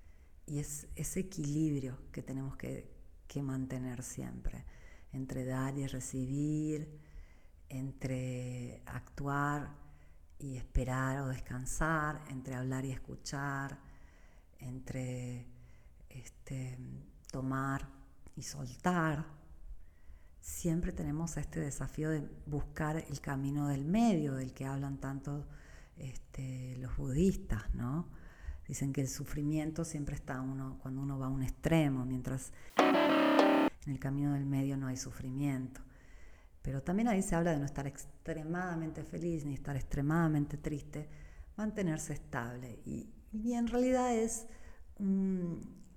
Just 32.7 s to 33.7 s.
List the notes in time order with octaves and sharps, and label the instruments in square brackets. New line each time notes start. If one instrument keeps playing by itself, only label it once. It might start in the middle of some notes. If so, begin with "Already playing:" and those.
[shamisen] F#3 [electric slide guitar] C#4 D#4
[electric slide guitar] D4 E4
C#4 D#4
[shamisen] G3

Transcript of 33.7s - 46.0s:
en el camino del medio no hay sufrimiento. Pero también ahí se habla de no estar extremadamente feliz ni estar extremadamente triste, mantenerse estable. Y, en realidad es un,